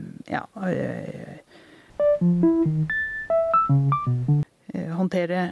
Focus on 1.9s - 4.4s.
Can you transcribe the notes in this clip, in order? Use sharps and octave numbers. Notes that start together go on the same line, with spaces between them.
D5
F3
E4
D#3
A6
E5
E6
C#3
D6
B2
D3